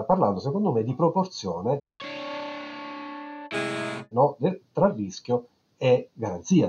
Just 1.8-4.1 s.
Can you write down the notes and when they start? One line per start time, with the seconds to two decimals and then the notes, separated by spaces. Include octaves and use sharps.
2.02 D4 C#5
3.52 A2 C3 G#3 E4